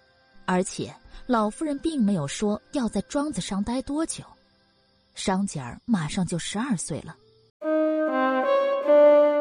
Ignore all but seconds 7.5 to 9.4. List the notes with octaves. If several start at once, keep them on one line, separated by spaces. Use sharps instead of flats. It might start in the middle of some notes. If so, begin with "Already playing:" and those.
D#4
C4
C#5
D4